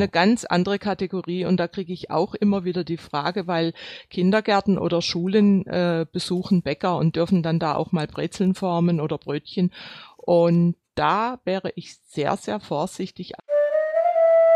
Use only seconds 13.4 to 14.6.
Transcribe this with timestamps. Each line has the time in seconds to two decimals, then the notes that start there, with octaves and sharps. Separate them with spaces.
13.50 D5
13.71 D#5
13.94 E5
14.03 F5
14.14 E5